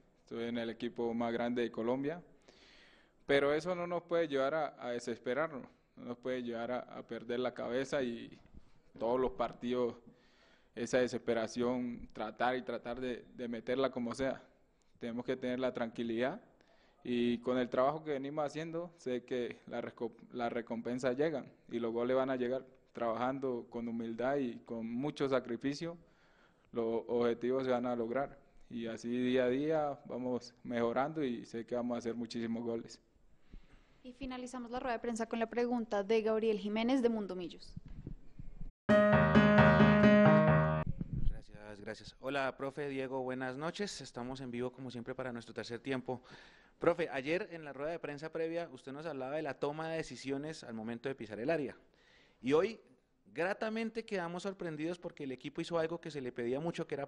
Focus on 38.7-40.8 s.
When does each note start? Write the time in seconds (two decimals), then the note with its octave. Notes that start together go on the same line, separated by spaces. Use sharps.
38.89 G#3 D#5
39.13 D#2
39.35 G#3
39.58 D#2
39.80 G#3
40.03 G#3
40.25 D#3
40.48 D#2